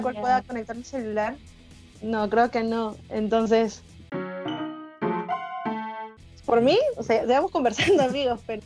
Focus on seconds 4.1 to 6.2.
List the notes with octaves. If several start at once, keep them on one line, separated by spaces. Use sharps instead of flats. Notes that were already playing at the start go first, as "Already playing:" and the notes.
F#3 C#4
B1 D#3 F#7
D#4
F3 F#3 G#3 A3
F5 F#5 C6
A3